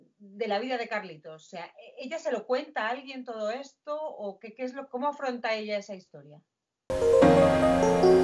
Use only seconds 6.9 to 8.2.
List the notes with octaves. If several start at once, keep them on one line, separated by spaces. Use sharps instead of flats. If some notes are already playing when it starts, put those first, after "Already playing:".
Already playing: F#2 C5 D#5
A#4
C5
F2 D#3 A#3 C#4 C#5
C#5
D#5
D#5
A4
F#4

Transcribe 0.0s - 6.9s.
la vida de Carlitos? O sea, ¿e-, ¿ella se lo cuenta a alguien todo esto o qué, qué es lo, cómo afronta ella esa historia?